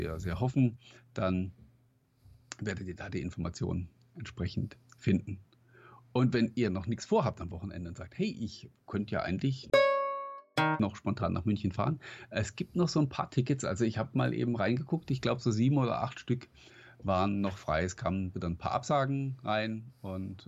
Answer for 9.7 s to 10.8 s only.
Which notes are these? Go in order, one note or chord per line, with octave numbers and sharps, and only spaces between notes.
C#5
D#3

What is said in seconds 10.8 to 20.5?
noch spontan nach München fahren, es gibt noch so ein paar Tickets. Also ich habe mal eben reingeguckt, ich glaube so sieben oder acht Stück waren noch frei. Es kamen wieder ein paar Absagen rein und